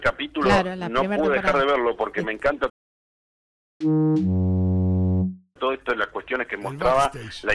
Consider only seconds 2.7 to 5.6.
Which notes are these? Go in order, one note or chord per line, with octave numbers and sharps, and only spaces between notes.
D#3
F#2